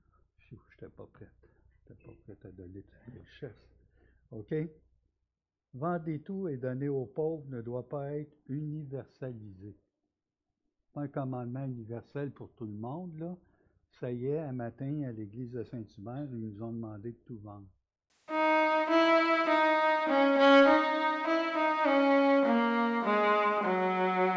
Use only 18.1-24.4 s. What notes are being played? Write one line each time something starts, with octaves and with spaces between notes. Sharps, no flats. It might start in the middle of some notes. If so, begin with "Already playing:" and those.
D#4
E4
D#4
C#4
C#4
D#4
E4
D#4
C#4
A#3
G#3
F#3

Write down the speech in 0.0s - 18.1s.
Fiou, je n'étais pas prête. Je pas prête à donner de richesse. OK? Vendez tout et donnez aux pauvres ne doit pas être universalisé. Pas un commandement universel pour tout le monde, là. Ça y est, un matin, à l'église de Saint-Hubert, ils nous ont demandé de tout vendre.